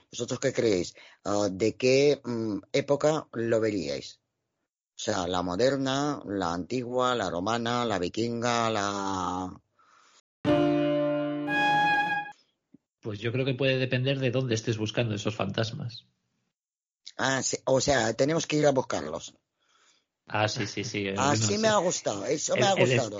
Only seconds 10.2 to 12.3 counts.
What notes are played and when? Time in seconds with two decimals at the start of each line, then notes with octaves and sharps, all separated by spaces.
10.45 D3 D4 F4
11.50 G#5